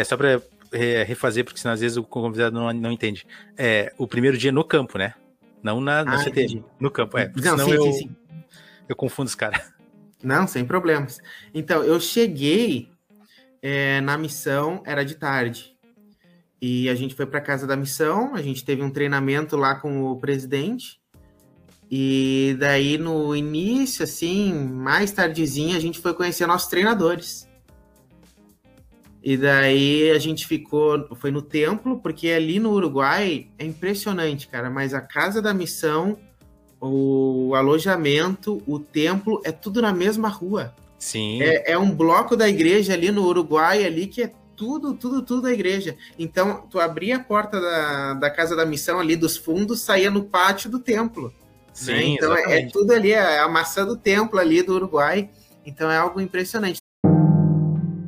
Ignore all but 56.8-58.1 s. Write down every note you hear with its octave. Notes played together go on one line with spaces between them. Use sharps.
G2 D#3 F3